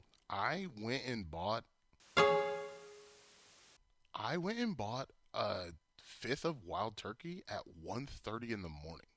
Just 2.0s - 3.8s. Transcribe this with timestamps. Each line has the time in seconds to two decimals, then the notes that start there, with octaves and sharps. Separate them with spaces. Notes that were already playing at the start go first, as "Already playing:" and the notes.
2.17 G#4 C#5 F5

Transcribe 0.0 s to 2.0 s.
I went and bought.